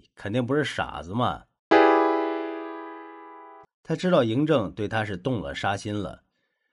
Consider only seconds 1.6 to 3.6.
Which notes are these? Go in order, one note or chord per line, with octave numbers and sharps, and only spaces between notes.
E4 G4 G#4 B4 D5